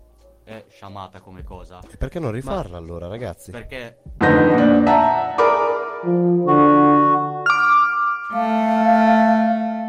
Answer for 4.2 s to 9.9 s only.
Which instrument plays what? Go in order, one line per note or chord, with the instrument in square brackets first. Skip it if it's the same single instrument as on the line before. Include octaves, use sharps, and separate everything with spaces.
[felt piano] F2 D3 D#3 B3 G6 A#6
A#2 D4
E5 F#5 A5 A#5
G#4 A#4 D5 B5 D6
[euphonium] F3
[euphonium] D3 [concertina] F#4
[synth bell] D6 F6
[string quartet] A3 [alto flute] F5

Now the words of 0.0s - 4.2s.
è sciamata come cosa, E perché non rifarla allora, ragazzi? perché